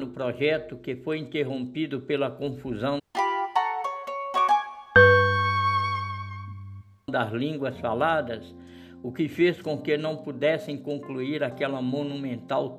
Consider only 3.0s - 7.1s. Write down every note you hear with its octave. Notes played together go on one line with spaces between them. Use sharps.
F4 G4 B5
A4 F#5 A#5 C#6
C#5
C#5
F#4 C#5 C#6 D6
G#5 D6
G2 B4 C#6 G6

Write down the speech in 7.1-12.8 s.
das línguas faladas, o que fez com que não pudessem concluir aquela monumental